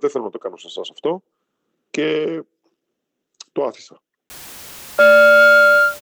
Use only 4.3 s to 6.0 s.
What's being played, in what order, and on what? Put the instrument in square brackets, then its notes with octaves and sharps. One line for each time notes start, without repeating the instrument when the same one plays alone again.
[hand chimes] D5 [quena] F6